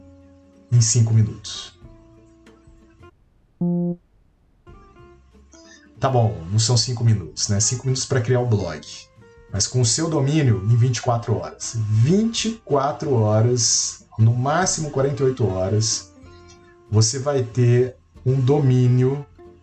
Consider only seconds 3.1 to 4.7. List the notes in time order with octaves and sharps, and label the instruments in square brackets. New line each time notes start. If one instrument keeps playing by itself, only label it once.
[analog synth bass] F3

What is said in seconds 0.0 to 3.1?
em 5 minutos.